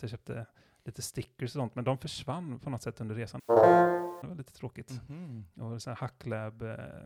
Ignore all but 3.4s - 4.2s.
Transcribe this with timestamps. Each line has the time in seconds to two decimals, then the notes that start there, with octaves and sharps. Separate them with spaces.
3.49 A#2
3.56 A2
3.63 F3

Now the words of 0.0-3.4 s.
Jag köpte lite stickers och sånt, men de försvann på något sätt under resan.